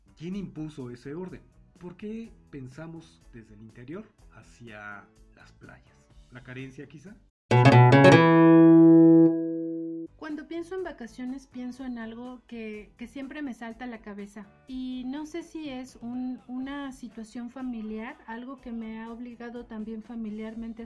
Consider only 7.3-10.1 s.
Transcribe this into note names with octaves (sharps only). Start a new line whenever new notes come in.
B2
C#3
B2
C#3
F#3
E3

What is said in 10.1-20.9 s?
Cuando pienso en vacaciones pienso en algo que, siempre me salta a la cabeza y no sé si es una situación familiar, algo que me ha obligado también familiarmente a